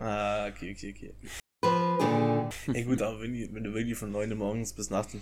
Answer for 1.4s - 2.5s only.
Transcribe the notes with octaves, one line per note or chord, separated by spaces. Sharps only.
F3 B4
A#2 D3 D#3 D4 G#4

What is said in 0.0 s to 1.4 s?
Ah, okay, okay, okay.